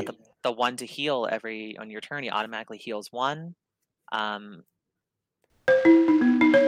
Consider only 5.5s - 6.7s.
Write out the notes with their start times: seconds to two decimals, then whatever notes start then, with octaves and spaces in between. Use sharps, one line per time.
5.68 C5
5.85 E4
6.08 D#4
6.21 B3
6.41 D#4
6.54 C#5